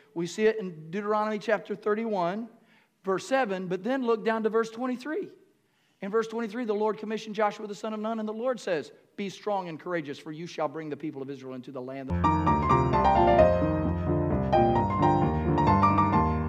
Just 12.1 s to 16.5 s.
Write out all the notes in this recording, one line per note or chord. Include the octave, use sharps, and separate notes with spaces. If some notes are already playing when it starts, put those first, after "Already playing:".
Already playing: F2
D#3 A#5 D6
D2 A#5 D6
C6
C3 F3 A#5 D6
C2 A5 C6
G5 A#5
A#2 F3 F5 A5
D5 F5
F2 C5 D#5
D#3
F2
D3 F3
C2
A#2 F3 D#5 G5
G2 A#5
C6
D3 F3 G5 A#5
D#2
D3 F3
A#5
G2 A5 C6
A#5 D6
D#3
A#5 D6
D#2 A5 C6